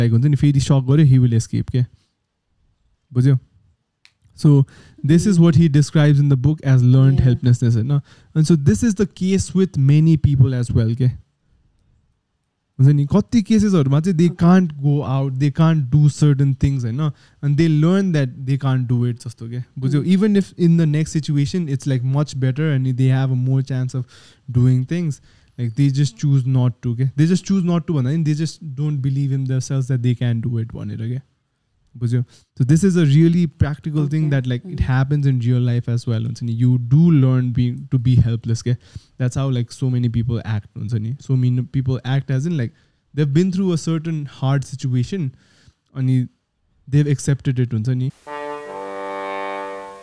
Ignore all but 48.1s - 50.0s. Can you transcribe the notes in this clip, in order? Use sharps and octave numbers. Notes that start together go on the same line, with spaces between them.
D3
G2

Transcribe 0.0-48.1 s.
like हुन्छ नि फेरि सक गर्यो he will escape के बुझ्यो so this is what he describes in the book as learned Yeah. helplessness होइन and so this is the case with many people as well के हुन्छ नि कति केसेसहरूमा चाहिँ they can't go out they can't do certain things होइन अनि they learn that they can't do it जस्तो क्या बुझ्यो Mm. Even if in the next situation it's like much better अनि they have a more chance of doing things Like they just choose not to के they just choose not to भन्दा पनि they just don't believe in the selves that they can do it भनेर क्या बुझ्यो so this is a really practical thing Okay. That like it Mm. Happens in real life as well हुन्छ नि you do learn being to be helpless के that's how like so many people act हुन्छ नि so many people act as in like they've been through a certain hard situation and they've accepted it हुन्छ नि